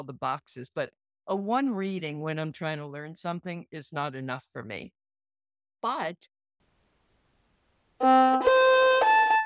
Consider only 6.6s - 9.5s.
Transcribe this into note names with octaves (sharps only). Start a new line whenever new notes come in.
C4
C5
A5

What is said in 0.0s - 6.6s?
the boxes. But a one reading when I'm trying to learn something is not enough for me. But